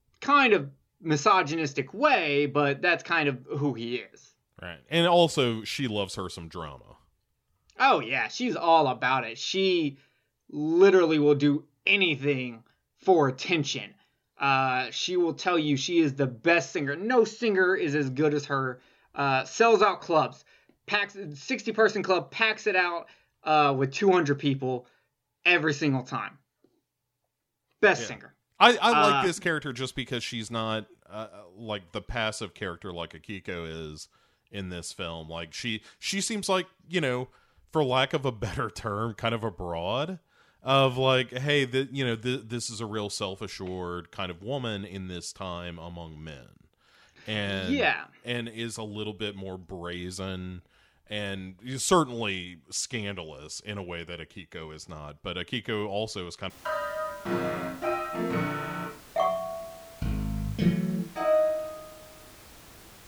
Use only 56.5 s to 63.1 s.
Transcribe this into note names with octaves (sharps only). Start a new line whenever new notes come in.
D5 D#5 B5 D#6 F6 G6
B1 F2 G#2 D#3 F3
F4 D#5 G5 E6 D#7
C3 F3 A3 A#3
A#1 E2 D3 C#7
E5 F#5 C#6
G#1
E3 F#3 A3
D#4 E4 D#5 F#5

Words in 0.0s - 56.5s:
kind of misogynistic way but that's kind of who he is Right. And also, she loves her some drama. oh yeah she's all about it she literally will do anything for attention uh, she will tell you she is the best singer. No singer is as good as her. Uh, sells out clubs packs 60 person club packs it out uh, with 200 people every single time. Best Yeah. singer. I, I like Uh, this character just because she's not uh, like the passive character like Akiko is in this film. Like she she seems like you know, for lack of a better term, kind of a broad of like, hey, the, you know, th- this is a real self assured kind of woman in this time among men, and Yeah. and is a little bit more brazen. And certainly scandalous in a way that Akiko is not, but Akiko also is kind